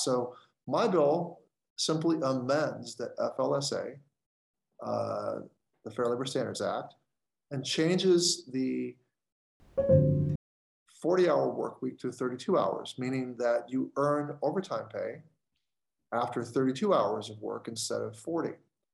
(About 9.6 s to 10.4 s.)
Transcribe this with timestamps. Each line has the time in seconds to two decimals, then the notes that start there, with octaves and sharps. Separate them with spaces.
9.78 C#5
9.89 G#1 F#2 D3 F3 C5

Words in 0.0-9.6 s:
So my bill simply amends the FLSA, uh, the Fair Labor Standards Act, and changes the